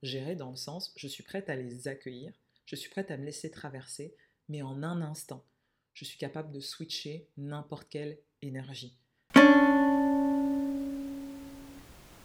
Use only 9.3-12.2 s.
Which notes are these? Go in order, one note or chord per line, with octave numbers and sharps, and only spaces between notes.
C#4 D4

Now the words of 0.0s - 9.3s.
Gérer dans le sens, je suis prête à les accueillir, je suis prête à me laisser traverser, mais en un instant, je suis capable de switcher n'importe quelle énergie.